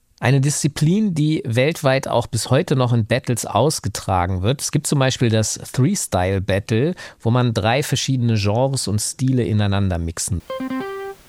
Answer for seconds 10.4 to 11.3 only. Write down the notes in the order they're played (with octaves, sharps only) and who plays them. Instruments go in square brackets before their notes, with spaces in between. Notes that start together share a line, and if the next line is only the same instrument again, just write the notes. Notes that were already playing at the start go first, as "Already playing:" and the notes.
[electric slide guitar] C5
C4
C4
G4